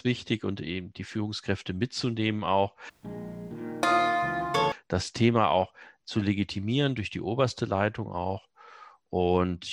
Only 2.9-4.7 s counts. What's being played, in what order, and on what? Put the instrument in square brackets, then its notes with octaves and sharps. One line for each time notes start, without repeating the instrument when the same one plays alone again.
[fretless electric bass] A#1 G#3
A#2 D#3
[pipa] F4 [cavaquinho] D#6
[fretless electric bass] C#2 E3
[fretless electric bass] A1 D2 [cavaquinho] A4 C#5